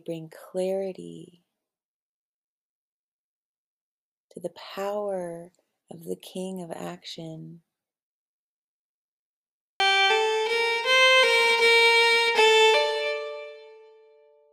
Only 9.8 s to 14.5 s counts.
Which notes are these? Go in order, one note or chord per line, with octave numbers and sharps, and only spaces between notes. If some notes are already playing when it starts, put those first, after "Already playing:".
Already playing: G4
A4
A#4
C5
A#4
A#4
A4
D5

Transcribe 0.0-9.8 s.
bring clarity to the power of the King of Action,